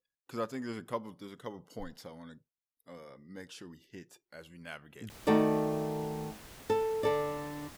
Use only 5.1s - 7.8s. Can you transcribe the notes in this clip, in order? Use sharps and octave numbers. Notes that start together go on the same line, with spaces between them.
D#3 A3 F#4 A4 D5
A4
D3 A4 D5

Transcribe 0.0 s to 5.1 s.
because I think there's a couple there's a couple points I want to uh, make sure we hit as we navigate.